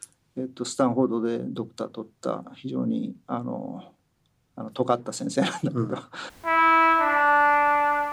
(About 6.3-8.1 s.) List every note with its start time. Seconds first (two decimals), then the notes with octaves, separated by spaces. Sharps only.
6.46 E4
7.00 D4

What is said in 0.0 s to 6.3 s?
えー、っとスタンフォードでドクター取った非常にあのあの尖った先生なんだけど、うん、